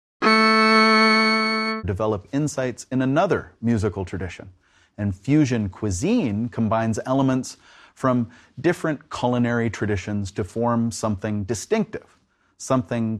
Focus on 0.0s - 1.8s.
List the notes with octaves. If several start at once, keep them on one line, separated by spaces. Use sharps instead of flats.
A3 C#7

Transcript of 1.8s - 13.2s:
develop insights in another musical tradition. And fusion cuisine combines elements from different culinary traditions to form something distinctive, something